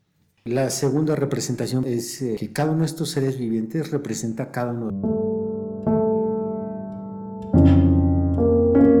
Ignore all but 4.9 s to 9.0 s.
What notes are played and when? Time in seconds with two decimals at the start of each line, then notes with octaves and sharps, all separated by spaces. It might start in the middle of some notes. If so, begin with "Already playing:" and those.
Already playing: G2
5.03 A3
5.87 A3
7.53 F2 C#3 E3 C#4
8.38 A#3
8.75 C#4
8.79 A#3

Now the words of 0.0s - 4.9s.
La segunda representación es eh, que cada uno de estos seres vivientes representa cada uno